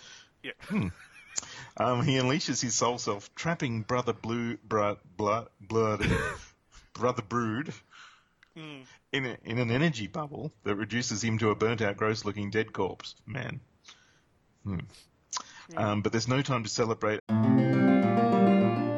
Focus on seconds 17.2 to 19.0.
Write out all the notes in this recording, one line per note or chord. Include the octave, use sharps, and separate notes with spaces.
A2
C3
C4
G3
F4
A#2
A#3
G3
F4
A#2
D4